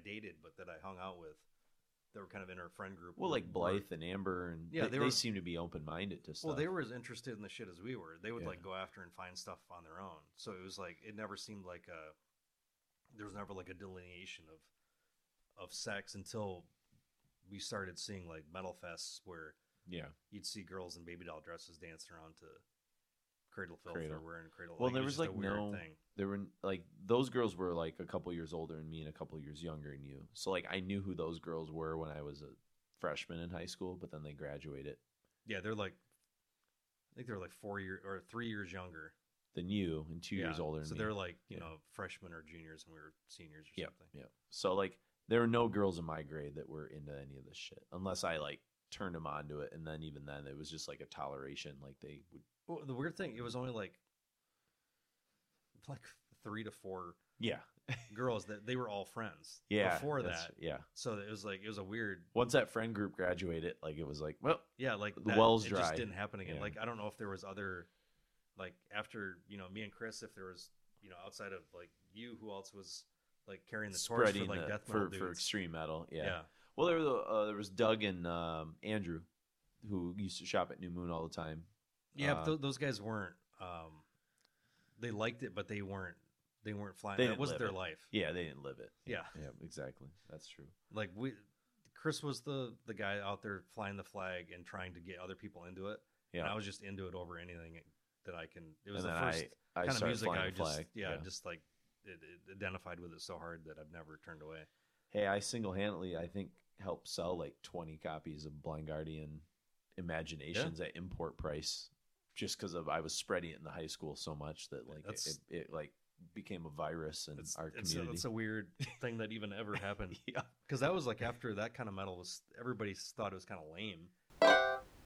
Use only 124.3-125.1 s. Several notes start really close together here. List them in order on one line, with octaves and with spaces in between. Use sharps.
E5 G4 C5 F#5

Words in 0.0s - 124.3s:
dated, but that I hung out with that were kind of in our friend group. well like blythe and amber and Yeah, they, they they were- seem to be open-minded to stuff Well, they were as interested in the shit as we were. They would Yeah. like go after and find stuff on their own. So it was like it never seemed like a there was never like a delineation of of sex until we started seeing like metal fests where yeah you'd see girls in baby doll dresses dancing around to Cradle Filth Cradle. or wearing Cradle. well like, there was like a weird no thing. there were like those girls were like a couple years older than me and a couple years younger than you so like i knew who those girls were when i was a freshman in high school but then they graduated Yeah, they're like I think they're like four years or three years younger. than you and two years older than So me they're like you Yeah. know freshmen or juniors, and we were seniors or Yeah, something. yeah. So like, there were no girls in my grade that were into any of this shit, unless I like turned them on to it, and then even then, it was just like a toleration. Like they would, Well, the weird thing, it was only like like three to four yeah, girls that they were all friends. yeah. Before that, yeah. so it was like it was a weird. Once that friend group graduated, like it was like, well, Yeah, like The that- well's it dry. just didn't happen again. Yeah. Like I don't know if there was other, like after you know me and Chris, if there was you know outside of like you, who else was like carrying the torch for like the- death for metal for dudes? extreme metal. Yeah. Yeah. Well, there was uh, there was Doug and um, Andrew, who used to shop at New Moon all the time. Yeah, Uh, but th- those guys weren't. Um, they liked it, but they weren't. They weren't flying. They that wasn't their it. life. Yeah, they didn't live it. Yeah. yeah, exactly. That's true. Like we, Chris was the the guy out there flying the flag and trying to get other people into it. Yeah. and I was just into it over anything that I can. It was And the first I- I kind of music I just yeah, Yeah. just like it, it identified with it so hard that I've never turned away. Hey, I single handedly, I think, helped sell like 20 copies of Blind Guardian Imaginations at import price just because of I was spreading it in the high school so much that like it, it, it like became a virus in It's our it's a, community. it's a weird thing that even ever happened yeah, because that was like after that kind of metal was everybody thought it was kind of lame,